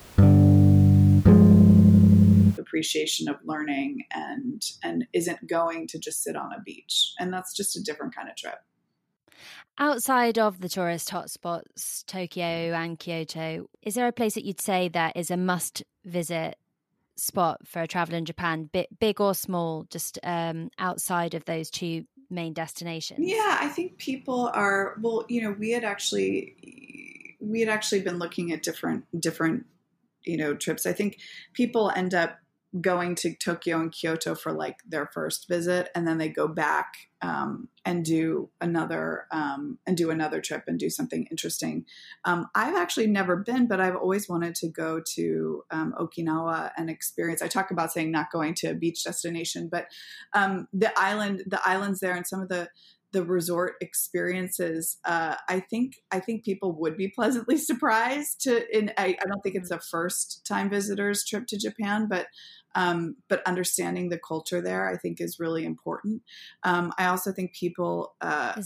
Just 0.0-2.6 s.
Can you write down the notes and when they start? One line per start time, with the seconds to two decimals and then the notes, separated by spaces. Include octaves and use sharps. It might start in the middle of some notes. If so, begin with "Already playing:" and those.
0.18 G2 D3
1.25 G2 F3 G#3